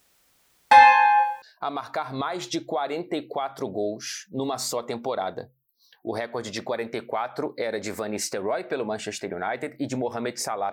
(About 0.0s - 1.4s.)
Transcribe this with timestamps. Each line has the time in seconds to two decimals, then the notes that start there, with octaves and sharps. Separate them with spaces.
0.71 C5 G#5 A5